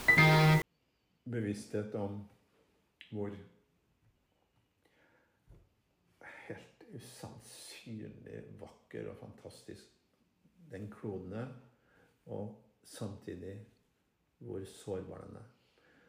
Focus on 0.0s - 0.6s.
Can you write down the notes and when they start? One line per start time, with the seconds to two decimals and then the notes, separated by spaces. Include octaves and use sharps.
0.08 B6
0.18 D#3 C7